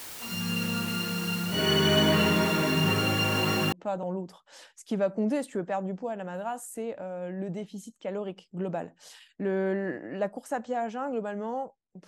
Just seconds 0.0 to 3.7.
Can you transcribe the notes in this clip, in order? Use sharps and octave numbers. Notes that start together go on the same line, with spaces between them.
G#2 F3 A#3 F6
F6
F2 C3 D#3 G#3 D#4 F#6
F6
G#2 D#3 F#3 C4